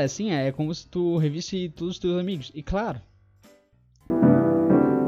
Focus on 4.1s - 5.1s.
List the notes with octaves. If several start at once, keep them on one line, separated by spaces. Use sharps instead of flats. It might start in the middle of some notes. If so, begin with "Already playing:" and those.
Already playing: E3 G3 B3
G2 E3 G3 B3
D3 G3 C4 F#4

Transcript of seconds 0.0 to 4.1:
assim, é como se tu revisse todos os teus amigos. E claro,